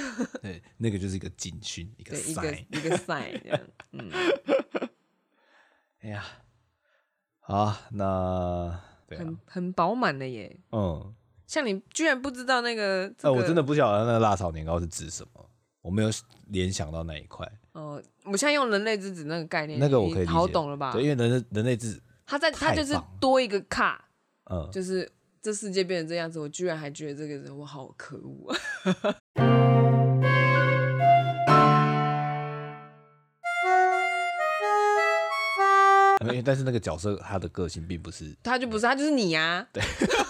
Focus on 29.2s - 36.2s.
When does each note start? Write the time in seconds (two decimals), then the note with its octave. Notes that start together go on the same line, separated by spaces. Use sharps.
29.37 C3 A#3 C4 G4
30.23 C5 C#5
30.55 F#6
31.01 F5
31.47 D3 A3 C6 E6
33.45 F5
33.64 F#4
33.91 F5
34.39 D#5
34.61 G#4
34.97 E5
35.31 C#6
35.58 G4